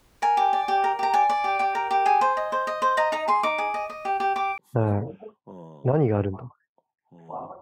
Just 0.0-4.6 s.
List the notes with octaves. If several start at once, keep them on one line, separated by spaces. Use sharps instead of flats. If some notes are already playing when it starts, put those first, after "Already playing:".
A#4 G#5
G4
D5
G4
A#4
G4 A#5
D5 G#5
D5
G4
G4 G5
A#4
G4
G#4 G#5
C5
D#5
C5
D#5
C5
D#5 A#5
D#4 A#5
G#4 C6
D#4 D6
G#4
D#5
D#5
G4
G4
G4 D6